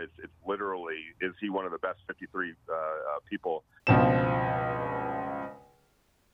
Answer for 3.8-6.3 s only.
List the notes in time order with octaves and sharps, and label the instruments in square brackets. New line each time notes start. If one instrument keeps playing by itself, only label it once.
[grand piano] C#2 G2 B2 F3 C4 E7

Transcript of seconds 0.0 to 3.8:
It's it's literally is he one of the best 53 uh, uh, people